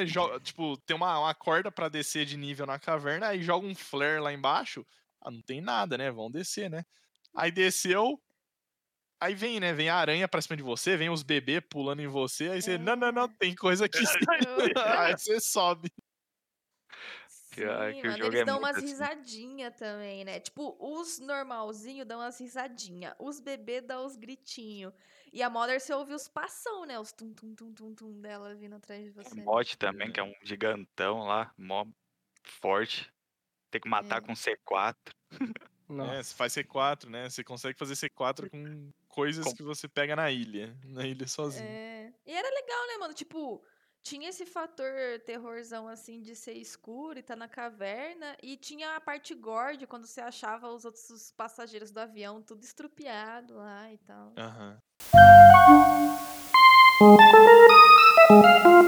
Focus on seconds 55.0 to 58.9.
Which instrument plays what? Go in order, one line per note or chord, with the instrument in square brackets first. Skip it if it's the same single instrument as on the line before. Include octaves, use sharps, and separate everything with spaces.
[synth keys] G1 G6 [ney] F5
[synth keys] F#5 C#6
[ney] D4
[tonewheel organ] C6
G#3
A5
A4
A#4
D#6
E6
E5
G#3
F5
F4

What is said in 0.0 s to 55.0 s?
Jo- tipo, tem uma, uma corda pra descer de nível na caverna, aí joga um flare lá embaixo. Ah, não tem nada, né? Vão descer, né? Aí desceu. Aí vem, né? Vem a aranha pra cima de você, vem os bebês pulando em você. Aí você, não, não, não, tem coisa aqui. sim." aí você sobe. Sim, que mano, eles é dão umas assim. risadinhas também, né? Tipo, os normalzinhos dão umas risadinhas, os bebês dão os gritinhos. E a Mother, você ouve os passão, né? Os tum tum tum tum tum dela vindo atrás de você. O Bot também, que é um gigantão lá, mó forte. Tem que matar É. com C4. É, você faz C4, né? Você consegue fazer C4 com coisas Com- que você pega na ilha. Na ilha sozinho. É. E era legal, né, mano? Tipo, tinha esse fator terrorzão, assim, de ser escuro e tá na caverna. E tinha a parte gore, quando você achava os outros passageiros do avião tudo estrupiado lá e tal. Aham.